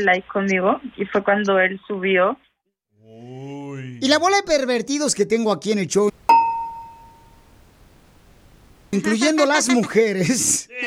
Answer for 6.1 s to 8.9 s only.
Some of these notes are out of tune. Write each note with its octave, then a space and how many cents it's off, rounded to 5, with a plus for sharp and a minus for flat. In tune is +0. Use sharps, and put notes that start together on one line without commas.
A#5 -25